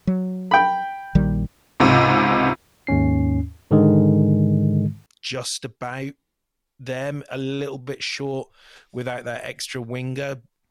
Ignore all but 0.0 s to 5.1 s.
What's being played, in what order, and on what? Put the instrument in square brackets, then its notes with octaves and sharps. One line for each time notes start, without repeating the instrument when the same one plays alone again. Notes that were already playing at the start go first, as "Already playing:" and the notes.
[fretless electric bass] F#3
[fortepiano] G5 B5
[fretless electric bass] A#1 D#3 G3
[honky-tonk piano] C#2 G#2 C3
[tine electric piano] D#2 G#2 C#4 C7
G#2 D3 D#3 G#3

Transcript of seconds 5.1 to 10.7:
just about them a little bit short without that extra winger.